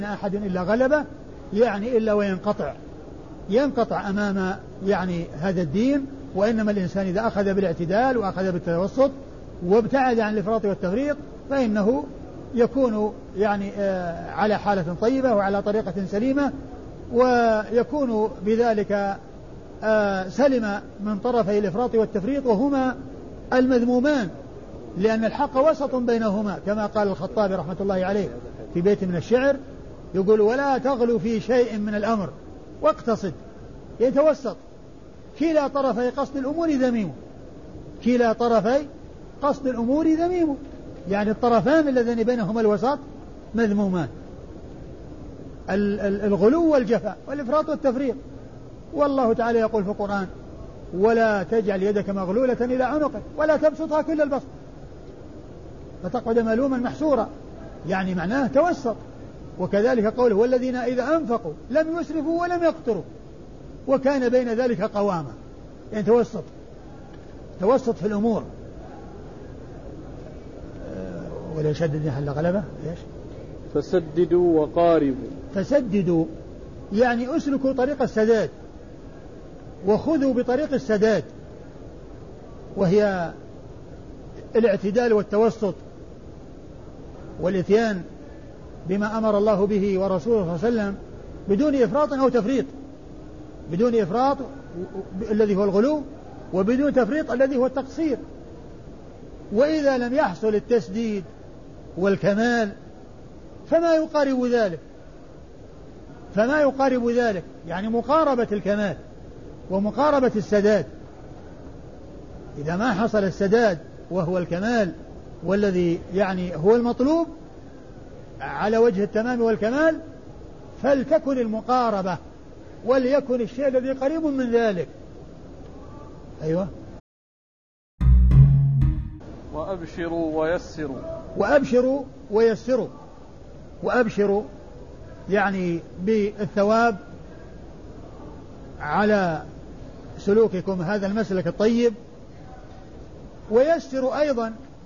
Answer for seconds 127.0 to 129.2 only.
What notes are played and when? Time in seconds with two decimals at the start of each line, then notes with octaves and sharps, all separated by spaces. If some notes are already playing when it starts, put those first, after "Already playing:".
128.01 B1
128.31 C#3 A3
128.81 D#4